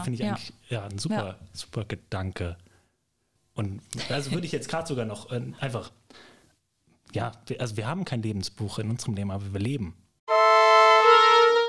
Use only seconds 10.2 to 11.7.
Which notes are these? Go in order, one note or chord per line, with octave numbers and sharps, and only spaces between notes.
A4 E5 C6
A#4 E6